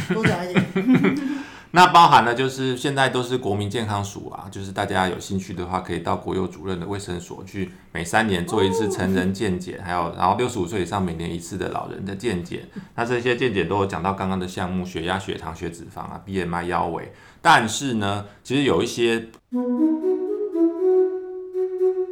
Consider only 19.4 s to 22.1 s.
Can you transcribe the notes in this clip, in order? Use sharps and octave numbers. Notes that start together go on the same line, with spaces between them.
B3
D#4
F#4
G#4
E4
F#4
F#4
F#4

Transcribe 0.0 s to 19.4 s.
多讲一点。那包含了就是现在都是国民健康署啊，就是大家有兴趣的话，可以到国有主任的卫生所去，每三年做一次成人健检，还有然后六十五岁以上每年一次的老人的健检。那这些健检都有讲到刚刚的项目，血压、血糖、血脂肪啊，BMI、腰围。但是呢，其实有一些。